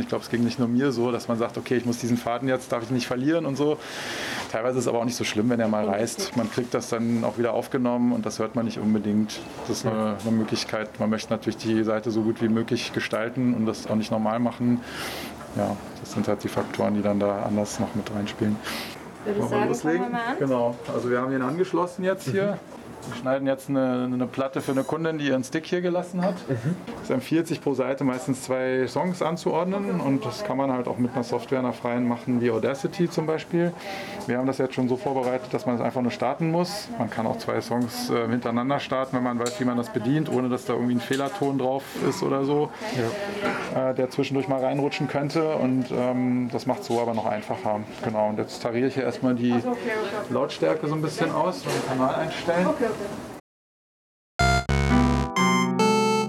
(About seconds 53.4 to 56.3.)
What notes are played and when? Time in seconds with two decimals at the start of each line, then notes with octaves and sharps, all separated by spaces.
54.39 C2 F5
54.69 C#2 F#5
54.89 G3 B3 E4
55.36 C3 F#3 C6
55.79 G#3 A4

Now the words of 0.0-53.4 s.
Ich glaube, es ging nicht nur mir so, dass man sagt, okay, ich muss diesen Faden jetzt, darf ich nicht verlieren und so. Teilweise ist es aber auch nicht so schlimm, wenn er mal reißt. Man kriegt das dann auch wieder aufgenommen und das hört man nicht unbedingt. Das ist eine, eine Möglichkeit. Man möchte natürlich die Seite so gut wie möglich gestalten und das auch nicht normal machen. Ja, das sind halt die Faktoren, die dann da anders noch mit reinspielen. Würde ich sagen, loslegen? wir mal an? Genau, also wir haben ihn angeschlossen jetzt hier. Mhm. Wir schneiden jetzt eine, eine, Platte für eine Kundin, die ihren Stick hier gelassen hat. Mhm. Es empfiehlt sich pro Seite meistens zwei Songs anzuordnen und das kann man halt auch mit einer Software, einer freien machen, wie Audacity zum Beispiel. Wir haben das jetzt schon so vorbereitet, dass man es einfach nur starten muss. Man kann auch zwei Songs äh, hintereinander starten, wenn man weiß, wie man das bedient, ohne dass da irgendwie ein Fehlerton drauf ist oder so, ja. äh, der zwischendurch mal reinrutschen könnte. Und ähm, das macht es so aber noch einfacher. Genau. Und jetzt tariere ich hier erstmal die Lautstärke so ein bisschen aus und den Kanal einstellen.